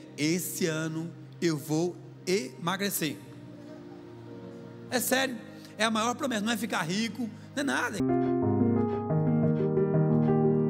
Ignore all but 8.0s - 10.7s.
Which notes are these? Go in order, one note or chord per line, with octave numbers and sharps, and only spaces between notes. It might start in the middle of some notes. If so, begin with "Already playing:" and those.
Already playing: C3
F4
F4
G#2
A#3
G#4
G#4
D#3
A#3
D#3
G3
G3
D#3
A#2
G4
G3